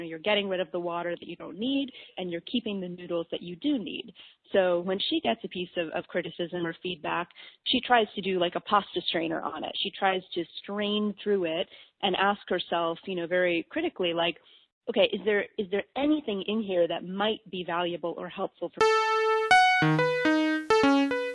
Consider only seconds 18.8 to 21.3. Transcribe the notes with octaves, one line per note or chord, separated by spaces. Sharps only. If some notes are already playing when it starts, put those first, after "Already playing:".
A4
F#5
D#3
B4
D#4
A4
C#4
B4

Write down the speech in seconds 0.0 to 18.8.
know, you're getting rid of the water that you don't need and you're keeping the noodles that you do need. So when she gets a piece of, of criticism or feedback, she tries to do like a pasta strainer on it. She tries to strain through it and ask herself, you know, very critically, like, okay, is there is there anything in here that might be valuable or helpful for